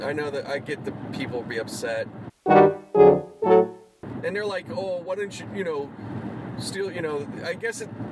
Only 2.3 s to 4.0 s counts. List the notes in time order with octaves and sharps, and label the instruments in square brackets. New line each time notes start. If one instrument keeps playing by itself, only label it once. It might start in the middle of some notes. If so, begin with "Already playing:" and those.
[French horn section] G2 D#3 G3 F#4
F2 D3 F#3 G#4
A2 F#3 A4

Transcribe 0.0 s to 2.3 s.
I know that I get the people be upset,